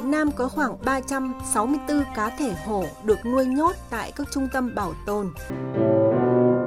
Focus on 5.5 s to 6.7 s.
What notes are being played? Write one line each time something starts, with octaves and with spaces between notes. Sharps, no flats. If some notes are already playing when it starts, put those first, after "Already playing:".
Already playing: C3 E3 G3
A2 C3 E3 G3
B2 D3 G3 C4 F4
D3 G3 C4 F4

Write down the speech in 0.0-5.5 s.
Nam có khoảng 364 cá thể hổ được nuôi nhốt tại các trung tâm bảo tồn,